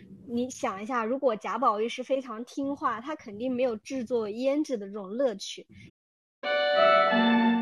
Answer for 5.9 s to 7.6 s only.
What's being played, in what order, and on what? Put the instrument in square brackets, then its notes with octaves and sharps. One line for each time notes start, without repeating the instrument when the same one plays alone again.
[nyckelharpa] D5 F#5
[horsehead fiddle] E5
A#3 A5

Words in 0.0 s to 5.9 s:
你想一下，如果贾宝玉是非常听话，他肯定没有制作胭脂的这种乐趣，